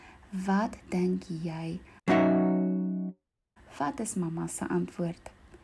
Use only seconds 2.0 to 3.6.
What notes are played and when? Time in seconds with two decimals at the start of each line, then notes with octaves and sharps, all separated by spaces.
2.08 F#3 C#4 D#4 F#4 E5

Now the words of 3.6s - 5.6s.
Wat is mamma se antwoord?"